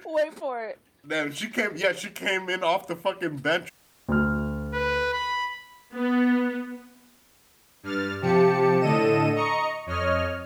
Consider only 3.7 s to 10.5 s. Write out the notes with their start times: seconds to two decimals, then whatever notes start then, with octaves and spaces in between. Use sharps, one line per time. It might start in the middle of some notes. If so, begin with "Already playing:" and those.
4.09 D2 F6
4.74 B4
5.13 B5
5.93 B3
7.83 G2 F6 A6
8.21 C3 F3 G4 A5 C#7
8.80 A2 D3 A4 D#5 D#7 E7
9.35 D#5 A#5 C#6 C#7
9.86 F2 C#5 D#5 F6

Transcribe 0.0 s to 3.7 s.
Wait for it. Then she came. Yeah, she came in off the fucking bench.